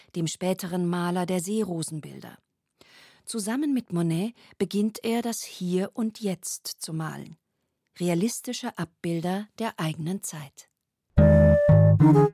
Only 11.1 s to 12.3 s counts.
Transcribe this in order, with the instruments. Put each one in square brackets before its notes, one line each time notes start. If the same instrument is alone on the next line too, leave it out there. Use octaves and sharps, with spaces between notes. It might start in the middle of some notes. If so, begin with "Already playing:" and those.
[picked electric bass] E2 D#3 G#3 [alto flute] D5
[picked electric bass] G#2 D#3
[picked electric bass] D3 E3 D4 [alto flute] D#4
[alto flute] G#4